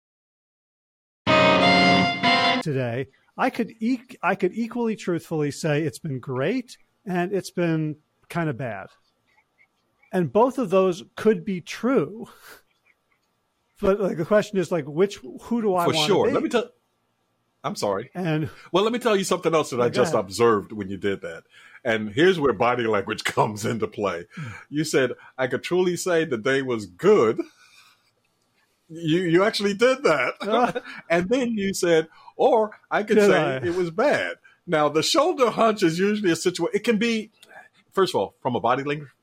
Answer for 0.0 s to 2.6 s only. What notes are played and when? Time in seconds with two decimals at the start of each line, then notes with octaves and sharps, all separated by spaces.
1.28 F#2 C3 D#4
1.62 F5
2.24 B3 C4 F5